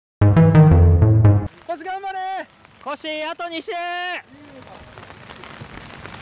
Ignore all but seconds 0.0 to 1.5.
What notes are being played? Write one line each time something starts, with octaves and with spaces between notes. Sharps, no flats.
G#2
E3
D#3
F2
A2
G#2